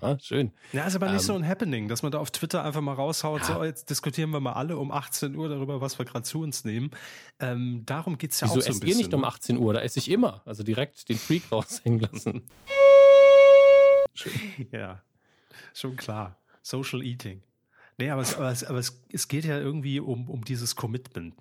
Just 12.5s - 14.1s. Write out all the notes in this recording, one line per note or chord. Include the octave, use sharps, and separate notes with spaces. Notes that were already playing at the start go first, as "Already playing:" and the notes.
C#5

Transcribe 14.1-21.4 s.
schön. Ja, schon klar. Social Eating. Nee, aber, es, aber, es, aber es, es geht ja irgendwie um, um dieses Commitment,